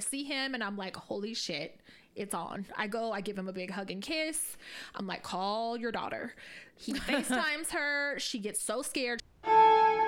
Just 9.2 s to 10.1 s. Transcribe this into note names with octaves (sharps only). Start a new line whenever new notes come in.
A4 G#5